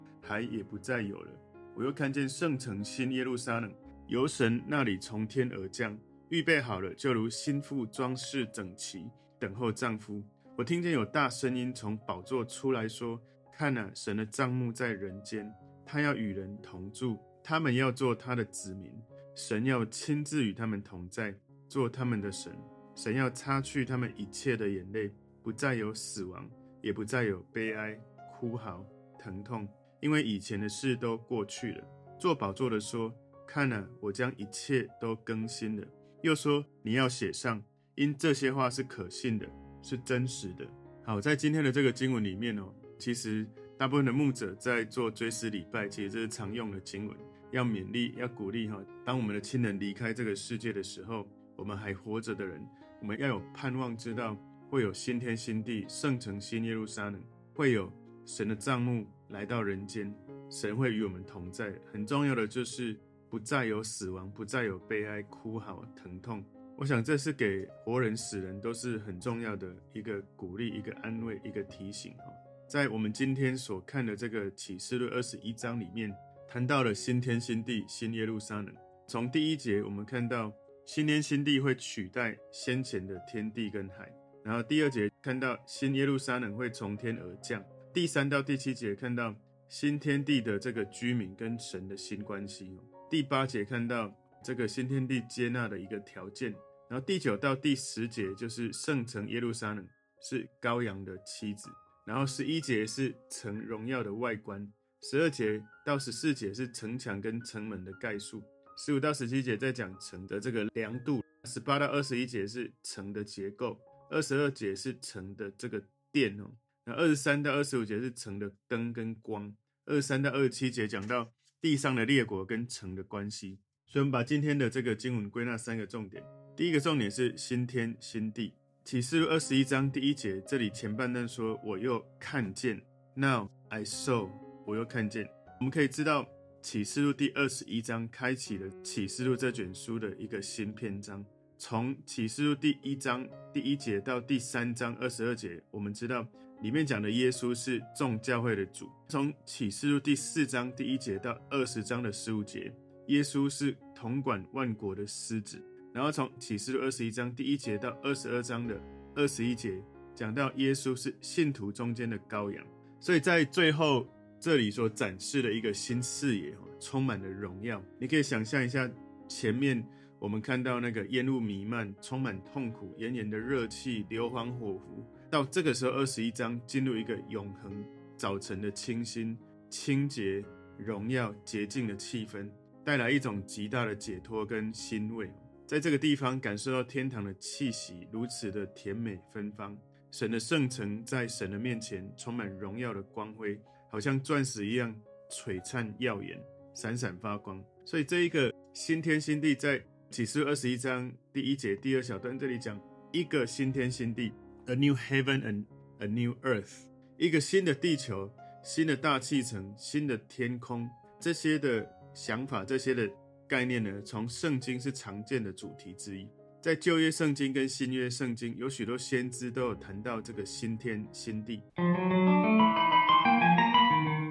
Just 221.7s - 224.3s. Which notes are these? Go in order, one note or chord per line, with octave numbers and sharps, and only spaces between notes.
F3
F#3
F#3
D4
A3
E3 B5
D#4 B5
D#4 B5
E3 C6
A#3 G5
F3 G#5
A#3 A#5
A#3 B5
D#3
D#3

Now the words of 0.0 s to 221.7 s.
海也不再有了。我又看见圣城新耶路撒冷由神那里从天而降，预备好了，就如新妇装饰整齐，等候丈夫。我听见有大声音从宝座出来说：“看哪，神的帐幕在人间，他要与人同住，他们要做他的子民。”神要亲自与他们同在，做他们的神。神要擦去他们一切的眼泪，不再有死亡，也不再有悲哀、哭嚎、疼痛，因为以前的事都过去了。坐宝座的说：“看哪，我将一切都更新了。”又说：“你要写上，因这些话是可信的，是真实的。”好，在今天的这个经文里面哦，其实大部分的牧者在做追思礼拜，其实这是常用的经文。要勉励，要鼓励哈。当我们的亲人离开这个世界的时候，我们还活着的人，我们要有盼望，知道会有新天新地、圣城新耶路撒冷，会有神的帐幕来到人间，神会与我们同在。很重要的就是不再有死亡，不再有悲哀、哭嚎、疼痛。我想这是给活人、死人都是很重要的一个鼓励、一个安慰、一个提醒哈。在我们今天所看的这个启示录二十一章里面。谈到了新天新地、新耶路撒冷。从第一节我们看到新天新地会取代先前的天地跟海，然后第二节看到新耶路撒冷会从天而降，第三到第七节看到新天地的这个居民跟神的新关系，第八节看到这个新天地接纳的一个条件，然后第九到第十节就是圣城耶路撒冷是羔羊的妻子，然后十一节是城荣耀的外观。十二节到十四节是城墙跟城门的概述，十五到十七节在讲城的这个量度，十八到二十一节是城的结构，二十二节是城的这个殿哦，那二十三到二十五节是城的灯跟光，二十三到二十七节讲到地上的列国跟城的关系。所以，我们把今天的这个经文归纳三个重点。第一个重点是新天新地，启示录二十一章第一节，这里前半段说：“我又看见，Now I saw。” 我又看见，我们可以知道启示录第二十一章开启了启示录这卷书的一个新篇章。从启示录第一章第一节到第三章二十二节，我们知道里面讲的耶稣是众教会的主。从启示录第四章第一节到二十章的十五节，耶稣是统管万国的狮子。然后从启示录二十一章第一节到二十二章的二十一节，讲到耶稣是信徒中间的羔羊。所以在最后。这里所展示的一个新视野，充满了荣耀。你可以想象一下，前面我们看到那个烟雾弥漫，充满痛苦，炎炎的热气，硫磺火湖。到这个时候，二十一章进入一个永恒早晨的清新、清洁、荣耀、洁净的气氛，带来一种极大的解脱跟欣慰。在这个地方感受到天堂的气息，如此的甜美芬芳。神的圣城在神的面前充满荣耀的光辉。好像钻石一样璀璨耀眼，闪闪发光。所以这一个新天新地，在启示二十一章第一节第二小段这里讲一个新天新地，a new heaven and a new earth，一个新的地球、新的大气层、新的天空。这些的想法、这些的概念呢，从圣经是常见的主题之一。在旧约圣经跟新约圣经，有许多先知都有谈到这个新天新地。